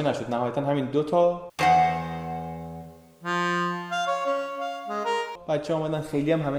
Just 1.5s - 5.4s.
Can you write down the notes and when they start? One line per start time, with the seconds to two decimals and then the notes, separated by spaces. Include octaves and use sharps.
1.59 E2 C5 F#5
3.23 F3
3.92 F5
4.07 C#5
4.26 C#4
4.59 F5
4.88 G#3
5.05 A#4